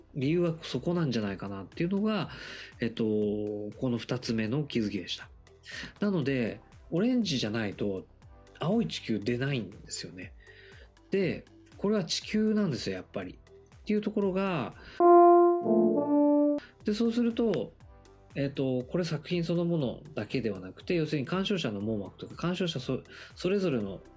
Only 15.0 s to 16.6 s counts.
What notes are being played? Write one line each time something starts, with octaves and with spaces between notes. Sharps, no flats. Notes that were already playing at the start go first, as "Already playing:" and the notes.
Already playing: F4
A#1 A#2 A3
D4